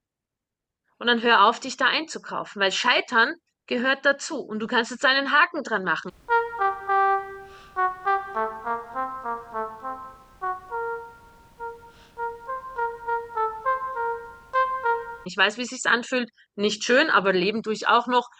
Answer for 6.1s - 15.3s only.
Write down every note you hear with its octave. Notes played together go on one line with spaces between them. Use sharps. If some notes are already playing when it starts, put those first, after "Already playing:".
A#4
G4
G4
F#4
G4
A3
A#3
C4
A#3
A3
C4
F#4
A#4
A#4
A#4
C5
A#4
A#4
A4
C5
A#4
C5
A#4